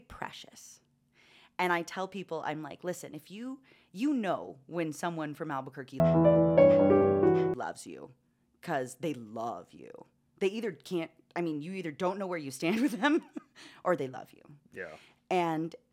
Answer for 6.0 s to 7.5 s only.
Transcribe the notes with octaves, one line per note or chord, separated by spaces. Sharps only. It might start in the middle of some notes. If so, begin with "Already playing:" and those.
Already playing: E2 E5
E3
D5
E3
G2 C#5
G2
G4
G2
E3 F#4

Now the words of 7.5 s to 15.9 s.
loves you because they love you. They either can't i mean you either don't know where you stand with them or they love you. Yeah. and